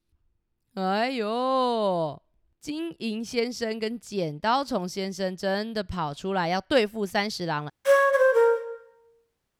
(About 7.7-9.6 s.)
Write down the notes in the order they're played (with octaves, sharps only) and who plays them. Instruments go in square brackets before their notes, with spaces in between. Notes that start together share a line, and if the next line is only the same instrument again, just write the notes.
[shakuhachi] C#5
C#5
C5
A#4